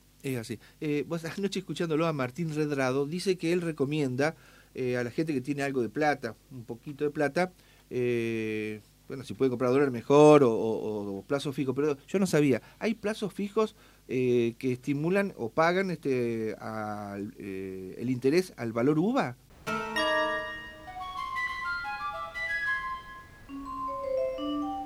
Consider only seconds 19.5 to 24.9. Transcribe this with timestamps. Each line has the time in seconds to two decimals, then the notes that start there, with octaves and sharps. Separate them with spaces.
19.67 A3 A#4 E5
19.96 D#4 B5 D6 G#6 A#6
20.87 F#5
21.00 C#6
21.17 C6
21.36 B6
21.49 C6
21.65 F6
21.84 G#5
22.00 D6
22.13 E5
22.35 B6
22.49 G#6
22.67 C6
23.49 C#4
23.65 C6
23.88 C#5
24.04 C5
24.17 E5
24.38 D4
24.62 G5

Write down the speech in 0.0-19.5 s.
Es así. Eh, vos anoche escuchándolo a Martín Redrado, dice que él recomienda eh, a la gente que tiene algo de plata, un poquito de plata, eh, bueno, si puede comprar dólar mejor o, o, plazo fijo, pero yo no sabía, ¿hay plazos fijos eh, que estimulan o pagan este al, el interés al valor UVA?